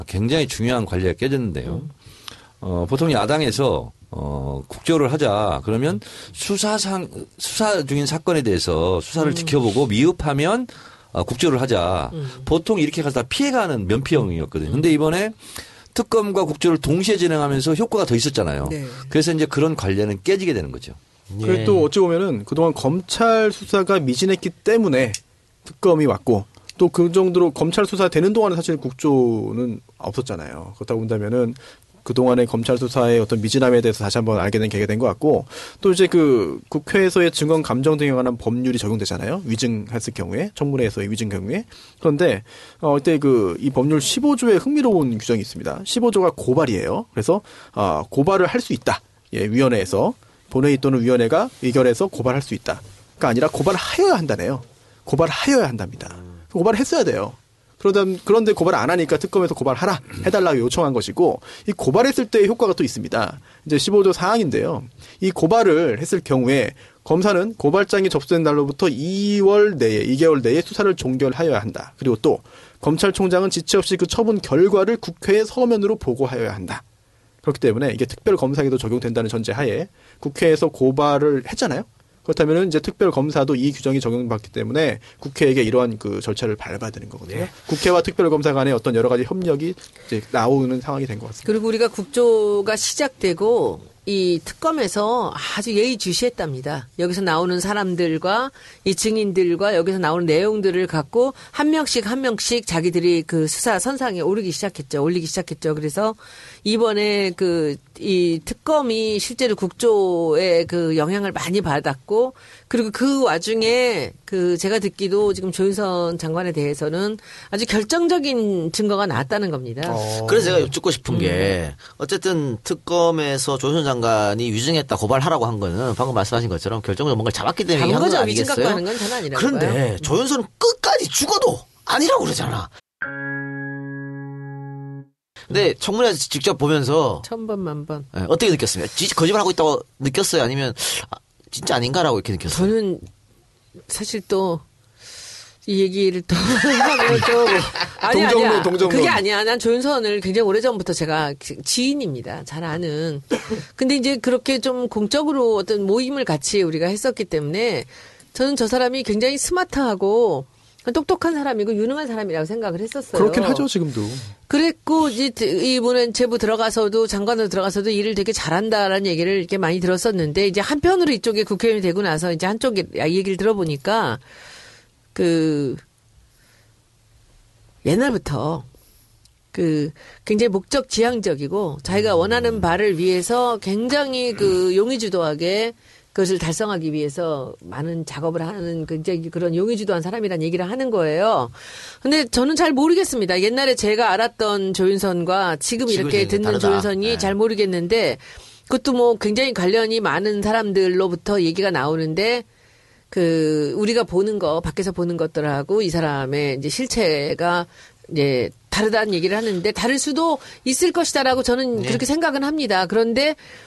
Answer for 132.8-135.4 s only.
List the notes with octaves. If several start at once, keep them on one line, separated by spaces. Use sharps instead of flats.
C#3 C#4 C#5 F6 G6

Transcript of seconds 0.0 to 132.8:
굉장히 중요한 관례가 깨졌는데요. 어, 보통 야당에서 어, 국조를 하자 그러면 수사상 수사 중인 사건에 대해서 수사를 음. 지켜보고 미흡하면 어, 국조를 하자. 음. 보통 이렇게 가서 다 피해가는 면피형이었거든요. 근데 이번에 특검과 국조를 동시에 진행하면서 효과가 더 있었잖아요. 네. 그래서 이제 그런 관례는 깨지게 되는 거죠. 그리고 또 어찌 보면은 그동안 검찰 수사가 미진했기 때문에 특검이 왔고 또 그 정도로 검찰 수사 되는 동안에 사실 국조는 없었잖아요. 그렇다고 본다면은 그동안의 검찰 수사의 어떤 미진함에 대해서 다시 한번 알게 된 계기가 된 것 같고 또 이제 그 국회에서의 증언 감정 등에 관한 법률이 적용되잖아요. 위증했을 경우에 청문회에서의 위증 경우에 그런데 어 이때 그 이 법률 15조에 흥미로운 규정이 있습니다. 15조가 고발이에요. 그래서 아 고발을 할 수 있다. 예, 위원회에서 본회의 또는 위원회가 의결해서 고발할 수 있다. 가 아니라 고발하여야 한다네요. 고발하여야 한답니다. 고발을 했어야 돼요. 그러다 그런데 고발 안 하니까 특검에서 고발하라 해달라고 요청한 것이고 이 고발했을 때의 효과가 또 있습니다. 이제 15조 사항인데요. 이 고발을 했을 경우에 검사는 고발장이 접수된 날로부터 2월 내에 2개월 내에 수사를 종결하여야 한다. 그리고 또 검찰총장은 지체 없이 그 처분 결과를 국회에 서면으로 보고하여야 한다. 그렇기 때문에 이게 특별 검사에도 적용된다는 전제 하에 국회에서 고발을 했잖아요. 그렇다면은 이제 특별 검사도 이 규정이 적용받기 때문에 국회에게 이러한 그 절차를 밟아야 되는 거거든요. 국회와 특별 검사 간의 어떤 여러 가지 협력이 이제 나오는 상황이 된 것 같습니다. 그리고 우리가 국조가 시작되고 이 특검에서 아주 예의주시했답니다. 여기서 나오는 사람들과 이 증인들과 여기서 나오는 내용들을 갖고 한 명씩 한 명씩 자기들이 그 수사 선상에 오르기 시작했죠. 올리기 시작했죠. 그래서 이번에 그 이 특검이 실제로 국조에 그 영향을 많이 받았고 그리고 그 와중에 그 제가 듣기도 지금 조윤선 장관에 대해서는 아주 결정적인 증거가 나왔다는 겁니다. 그래서 제가 여쭙고 싶은 게 어쨌든 특검에서 조선 장관이 위증했다 고발하라고 한 거는 방금 말씀하신 것처럼 결정적으로 뭔가를 잡았기 때문에 잡은 한 거죠. 건 위증 아니겠어요? 갖고 하는 건 전혀 아니라고 그런데 봐요. 조윤선은 끝까지 죽어도 아니라고 그러잖아.